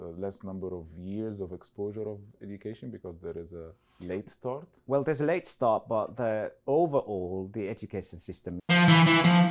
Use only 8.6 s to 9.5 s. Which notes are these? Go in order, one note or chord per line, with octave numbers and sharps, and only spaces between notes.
F3
E3
E3
F3